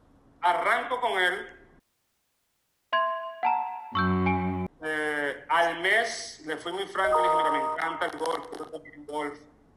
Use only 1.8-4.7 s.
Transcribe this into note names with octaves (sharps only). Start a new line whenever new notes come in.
E5 C6 G#6
F#5 A5 A#5
F#2 C#6 E6 G6
G#5 D7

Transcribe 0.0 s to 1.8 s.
Arranco con él,